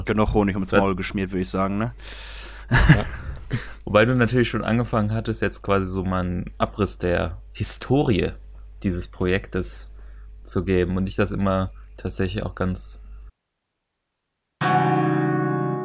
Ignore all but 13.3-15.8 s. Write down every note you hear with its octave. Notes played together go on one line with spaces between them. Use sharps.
G#2 C#3 E3 G3 F#4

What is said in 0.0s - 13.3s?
Genug Honig ums Maul geschmiert, würde ich sagen, ne? Wobei du natürlich schon angefangen hattest, jetzt quasi so mal einen Abriss der Historie dieses Projektes zu geben und ich das immer tatsächlich auch ganz